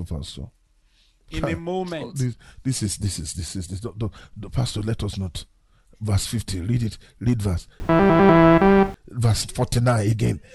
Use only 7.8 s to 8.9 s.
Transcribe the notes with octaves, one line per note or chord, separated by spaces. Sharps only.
E3
G3
E3
G3
E3
G3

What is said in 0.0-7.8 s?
Pastor. In a Oh, moment, this, this is this is this is this. The, the pastor let us not. Verse 50. Read it. Read verse